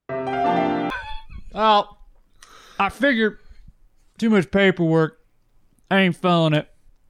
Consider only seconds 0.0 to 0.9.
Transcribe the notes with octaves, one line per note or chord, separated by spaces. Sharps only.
C3 E5
G5
F5
F3 A#3 D4 A5
E5 G5